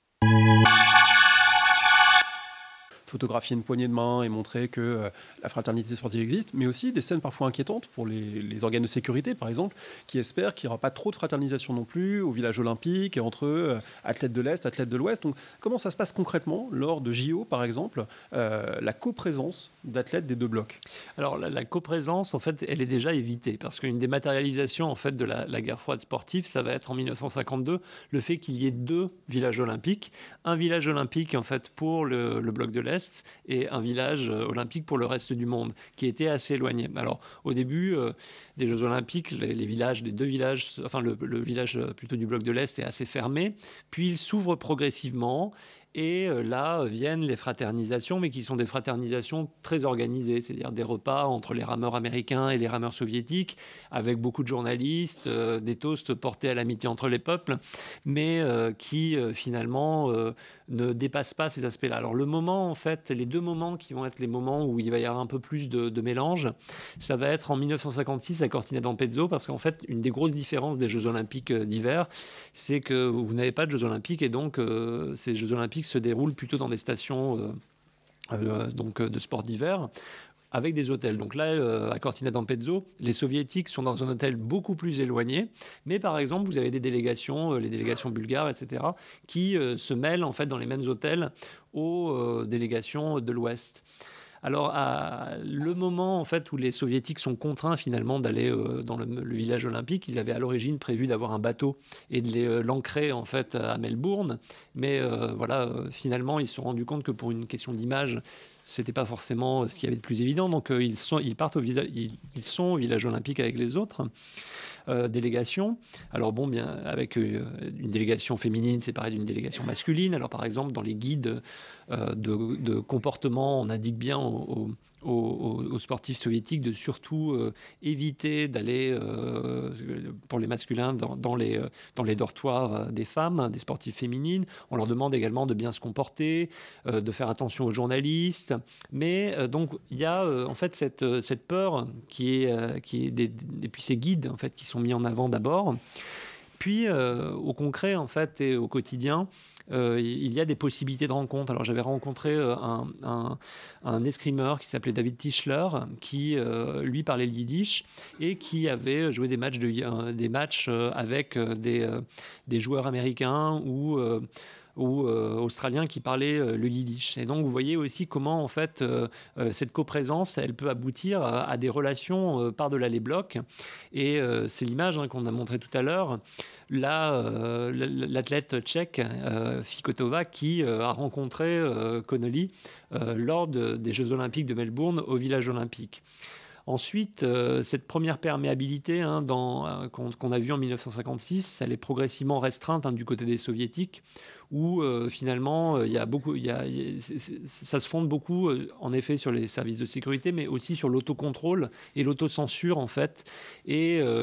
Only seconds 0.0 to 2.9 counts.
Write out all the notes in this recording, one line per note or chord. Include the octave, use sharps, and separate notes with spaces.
A2 G#5 B5
F#5 G#5 A5 C#6 D6 F#6